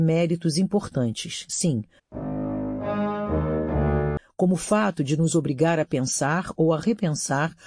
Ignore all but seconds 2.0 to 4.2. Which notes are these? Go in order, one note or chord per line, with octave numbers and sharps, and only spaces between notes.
G#1
G#3
D#2
D2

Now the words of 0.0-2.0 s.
méritos importantes, sim,